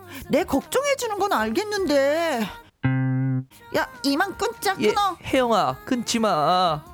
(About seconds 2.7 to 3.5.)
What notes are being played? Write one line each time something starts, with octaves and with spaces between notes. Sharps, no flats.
C3